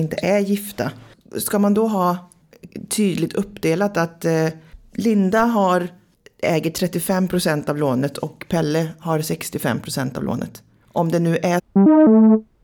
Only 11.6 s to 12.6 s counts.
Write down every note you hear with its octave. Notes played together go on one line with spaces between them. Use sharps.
G3
D#4
D#4
A3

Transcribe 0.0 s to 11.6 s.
inte är gifta. Ska man då ha tydligt uppdelat att eh, Linda har, äger 35 procent av lånet och Pelle har 65 procent av lånet. Om det nu är